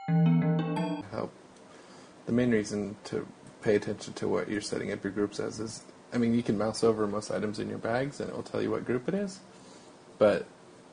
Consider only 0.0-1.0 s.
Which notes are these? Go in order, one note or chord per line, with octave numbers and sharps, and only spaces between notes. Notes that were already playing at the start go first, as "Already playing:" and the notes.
Already playing: G5
E3
B3
E3
D4
F3 A5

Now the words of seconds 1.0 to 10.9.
help. The main reason to pay attention to what you're setting up your groups as is, I mean, you can mouse over most items in your bags and it will tell you what group it is, but